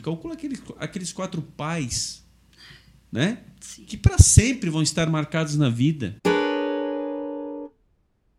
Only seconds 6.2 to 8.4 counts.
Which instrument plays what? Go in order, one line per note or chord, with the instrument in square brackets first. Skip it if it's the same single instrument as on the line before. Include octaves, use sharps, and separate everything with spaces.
[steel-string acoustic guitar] D4 G#4 A#4 B4 C#5